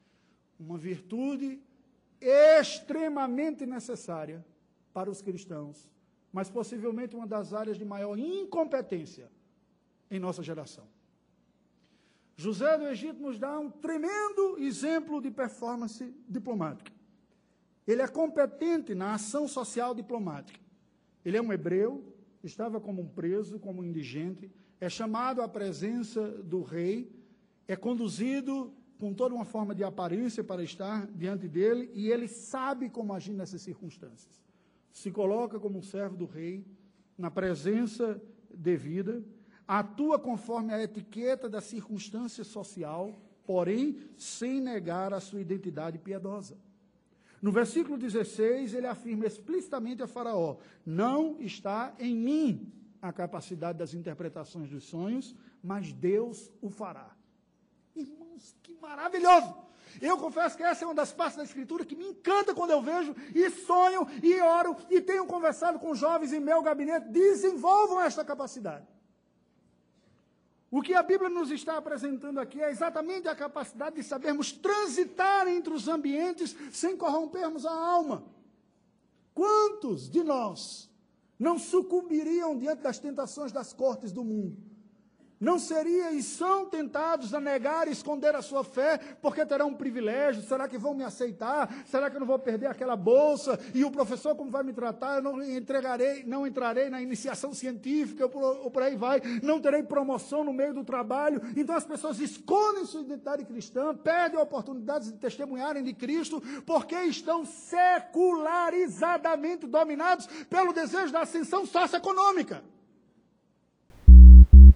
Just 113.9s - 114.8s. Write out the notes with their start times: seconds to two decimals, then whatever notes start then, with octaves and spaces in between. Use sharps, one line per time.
114.08 B1
114.53 C2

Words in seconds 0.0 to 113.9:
Uma virtude extremamente necessária para os cristãos, mas possivelmente uma das áreas de maior incompetência em nossa geração. José do Egito nos dá um tremendo exemplo de performance diplomática. Ele é competente na ação social diplomática. Ele é um hebreu, estava como um preso, como um indigente, é chamado à presença do rei, é conduzido com toda uma forma de aparência para estar diante dele e ele sabe como agir nessas circunstâncias. Se coloca como um servo do rei, na presença devida, atua conforme a etiqueta da circunstância social, porém sem negar a sua identidade piedosa. No versículo 16, ele afirma explicitamente a Faraó: Não está em mim a capacidade das interpretações dos sonhos, mas Deus o fará. Irmãos, que maravilhoso! Eu confesso que essa é uma das partes da Escritura que me encanta quando eu vejo e sonho e oro e tenho conversado com jovens em meu gabinete. Desenvolvam esta capacidade. O que a Bíblia nos está apresentando aqui é exatamente a capacidade de sabermos transitar entre os ambientes sem corrompermos a alma. Quantos de nós não sucumbiriam diante das tentações das cortes do mundo? Não seriam e são tentados a negar e esconder a sua fé, porque terão um privilégio. Será que vão me aceitar? Será que eu não vou perder aquela bolsa? E o professor, como vai me tratar? Eu não entregarei, não entrarei na iniciação científica, ou por aí vai. Não terei promoção no meio do trabalho. Então as pessoas escondem sua identidade cristã, perdem a oportunidade de testemunharem de Cristo, porque estão secularizadamente dominados pelo desejo da ascensão socioeconômica.